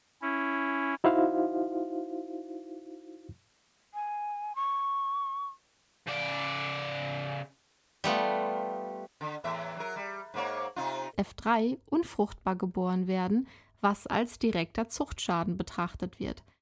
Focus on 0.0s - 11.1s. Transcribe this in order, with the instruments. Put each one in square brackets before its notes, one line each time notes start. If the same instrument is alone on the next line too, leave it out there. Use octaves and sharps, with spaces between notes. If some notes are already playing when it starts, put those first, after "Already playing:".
[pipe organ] C#4 E4
[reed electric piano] D#4 E4 F#4 C5 F5
[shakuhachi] G#5
C#6
[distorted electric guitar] C#3 D5
[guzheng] G3 A3 B3 F4
[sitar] D3
E2 A2 E5
F#3 A#4
G3
G#2 A#3 C#5
C3 D#4 F4